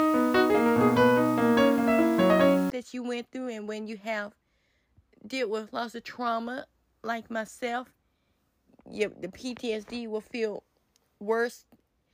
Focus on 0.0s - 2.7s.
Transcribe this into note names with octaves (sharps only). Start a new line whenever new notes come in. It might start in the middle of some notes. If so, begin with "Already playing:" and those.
Already playing: D#4
B3
D#4 F#4
G#4
A#3
A#4
B2 G#4
B2 B4
D#4
A#3
C#4 C#5
A#3
E5
E4
F#3 C#5
D#5
C#4 C#5